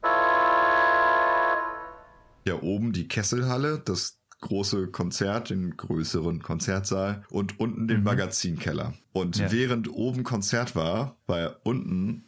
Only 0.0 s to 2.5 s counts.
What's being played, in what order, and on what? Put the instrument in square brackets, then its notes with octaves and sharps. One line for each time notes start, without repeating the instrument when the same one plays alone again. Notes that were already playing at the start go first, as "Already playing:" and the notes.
[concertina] E4 F4 A4 B4 C#5 D#5